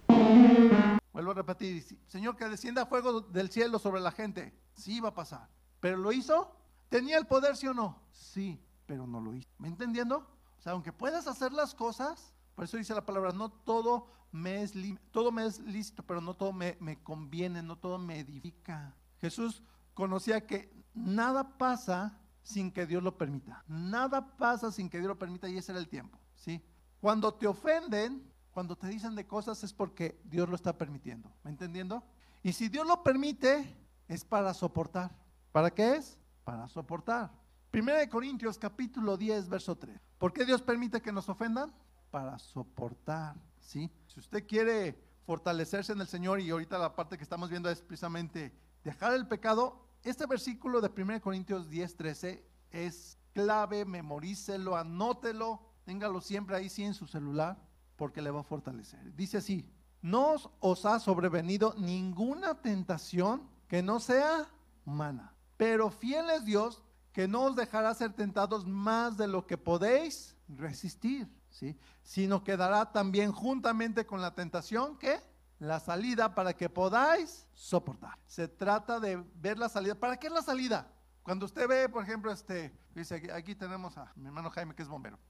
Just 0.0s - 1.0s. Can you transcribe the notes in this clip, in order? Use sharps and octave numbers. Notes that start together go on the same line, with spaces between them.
A#3
A3
B3
A#3
G#3